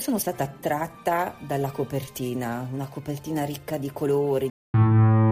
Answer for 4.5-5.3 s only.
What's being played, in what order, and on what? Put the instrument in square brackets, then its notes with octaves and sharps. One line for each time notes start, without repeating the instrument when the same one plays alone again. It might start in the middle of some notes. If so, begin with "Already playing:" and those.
[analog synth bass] A2